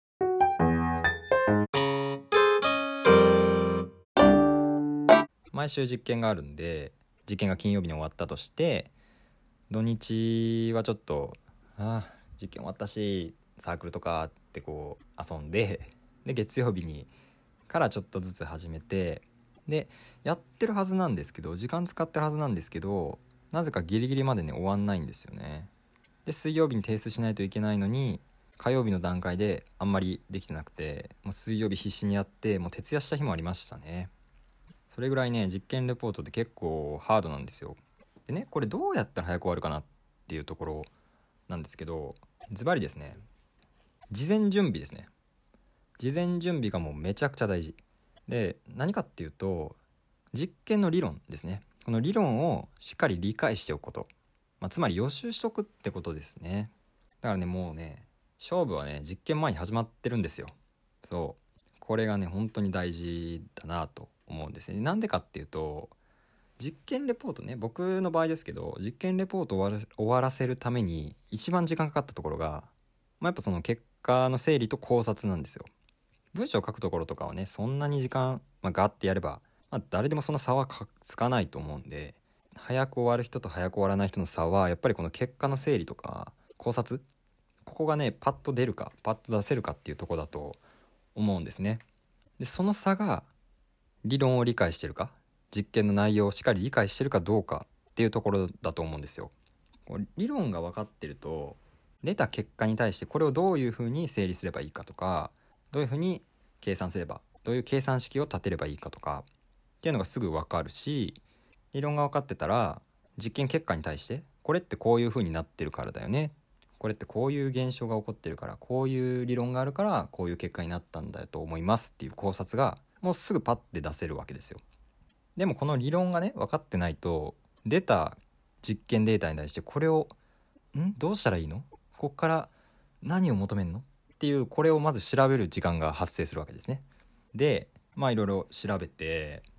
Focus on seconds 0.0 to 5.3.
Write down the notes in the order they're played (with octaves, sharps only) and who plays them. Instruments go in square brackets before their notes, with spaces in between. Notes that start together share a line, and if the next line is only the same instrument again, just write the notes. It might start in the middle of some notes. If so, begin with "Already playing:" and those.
[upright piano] F#4
G5
E2
A6
C5
G#2
[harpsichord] C#3 A#5 B5 C#6
G#4 A4 C5
C#4 D#5 C#6
F2 G3 A#4 C5
[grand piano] C2 D4 [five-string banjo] G4 D5
[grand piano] D3
[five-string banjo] A3 E4 G4